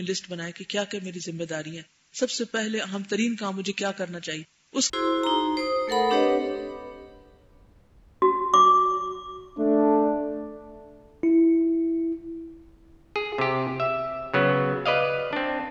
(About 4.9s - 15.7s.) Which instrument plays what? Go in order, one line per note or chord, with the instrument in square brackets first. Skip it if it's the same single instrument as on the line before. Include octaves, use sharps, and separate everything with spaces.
[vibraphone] E4 F#4 G#4 C5 C6
D#4 A#5
C5 D#6
A3 A4 A#4 F#5 B5
C4 D4 G4 B4 C#5 D#5
[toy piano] F#4
D6
[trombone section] A3 D4
[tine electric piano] E4
[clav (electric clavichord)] G#4
C3 G4
E5
C#3 F#3 B3
B4 D5 D#5 F5
C4 D4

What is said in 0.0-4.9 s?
لسٹ بنائیں کہ کیا کیا میری ذمہ داری ہے سب سے پہلے اہم ترین کام مجھے کیا کرنا چاہیے؟ اس